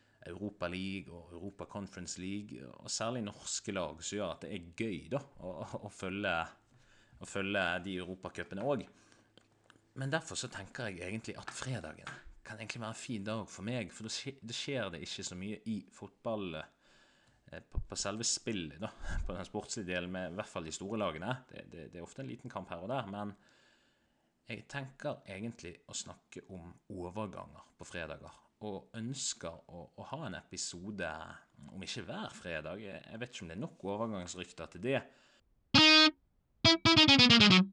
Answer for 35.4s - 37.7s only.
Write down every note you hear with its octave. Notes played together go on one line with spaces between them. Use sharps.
C#4
D#4
E4
E4
D#4
C#4
B3
A#3
G#3
F#3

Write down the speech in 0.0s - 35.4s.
Europa League og Europa Conference League, og særlig norske lag, som gjør at det er gøy da, å, å følge, å følge de europacupene òg. Men derfor så tenker jeg egentlig at fredagen kan egentlig være en fin dag for meg, for da skjer det ikke så mye i fotball eh, på, på selve spillet, da, på den sportslige delen, med i hvert fall de store lagene. Det, det, det, er ofte en liten kamp her og der, men jeg tenker egentlig å snakke om overganger på fredager. Og ønsker å, å ha en episode, om ikke hver fredag, jeg vet ikke om det er nok overgangsrykter til det,